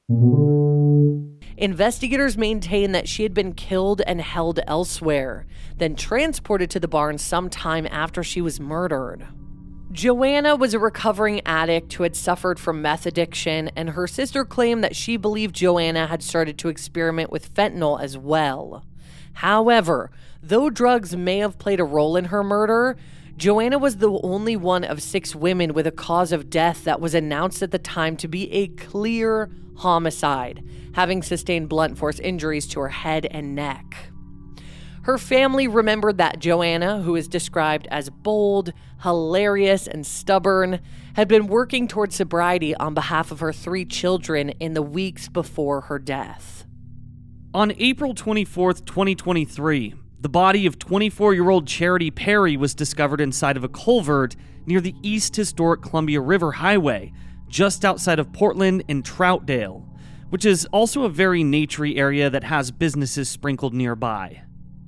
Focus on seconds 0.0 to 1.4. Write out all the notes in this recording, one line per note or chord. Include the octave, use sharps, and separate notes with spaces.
A#2
B2
D3
D3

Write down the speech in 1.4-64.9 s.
investigators maintain that she had been killed and held elsewhere, then transported to the barn sometime after she was murdered. Joanna was a recovering addict who had suffered from meth addiction, and her sister claimed that she believed Joanna had started to experiment with fentanyl as well. However, though drugs may have played a role in her murder, Joanna was the only one of six women with a cause of death that was announced at the time to be a clear homicide, having sustained blunt force injuries to her head and neck. Her family remembered that Joanna, who is described as bold, hilarious, and stubborn, had been working toward sobriety on behalf of her three children in the weeks before her death. On April 24th, 2023, the body of 24 year old Charity Perry was discovered inside of a culvert near the East Historic Columbia River Highway, just outside of Portland and Troutdale, which is also a very naturey area that has businesses sprinkled nearby.